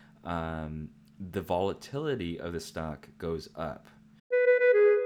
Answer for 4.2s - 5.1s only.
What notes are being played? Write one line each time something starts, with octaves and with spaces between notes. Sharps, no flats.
B4
B4
B4
G#4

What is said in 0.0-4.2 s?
Um, the volatility of the stock goes up